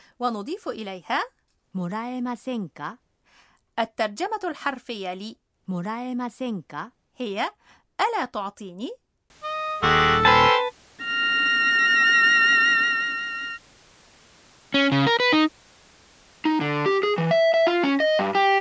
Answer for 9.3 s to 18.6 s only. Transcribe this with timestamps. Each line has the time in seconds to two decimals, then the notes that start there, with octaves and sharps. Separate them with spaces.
9.43 D#5
9.83 D#1 G#3 F#4 G4 A4
10.25 C#4 B4 C5 G5 A5
11.05 F6 A#6
14.74 C#4
14.92 C#3
15.07 A#4
15.20 B4
15.33 D#4
16.45 D#4
16.61 D3
16.86 G4
17.03 G#4
17.18 E3
17.31 E5
17.54 E5
17.67 F4
17.83 C#4
18.00 D#5
18.19 G2
18.35 G4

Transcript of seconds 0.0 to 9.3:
ونضيف إليها もらえませんか الترجمة الحرفية لي もらえませんか هي ألا تعطيني؟